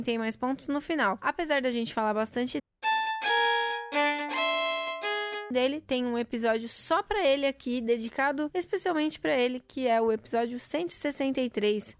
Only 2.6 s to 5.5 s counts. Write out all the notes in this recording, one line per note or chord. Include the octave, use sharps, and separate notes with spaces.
A5
A#4 G#5
D4 D5
E5 C6
G#4